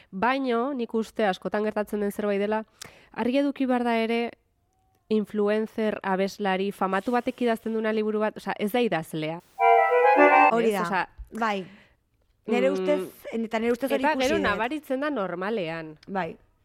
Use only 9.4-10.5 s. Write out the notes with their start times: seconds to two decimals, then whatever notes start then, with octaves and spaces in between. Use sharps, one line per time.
9.60 A#4 F5 G5 B5
9.78 E5
9.90 B4
10.03 C5 G#5
10.16 D4 F#4 A5
10.30 G5 A5 A#5 C6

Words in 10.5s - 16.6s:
Hori da, Osea, bai. Nere mm, ustez, eta nere ustez hori eta ikusi gero dut. nabaritzen da normalean. Bai,